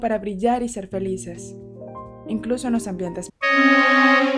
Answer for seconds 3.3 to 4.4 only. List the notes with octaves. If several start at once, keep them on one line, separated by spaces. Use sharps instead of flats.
C4 C#4 C#5 D#5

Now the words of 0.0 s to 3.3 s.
para brillar y ser felices, incluso en los ambientes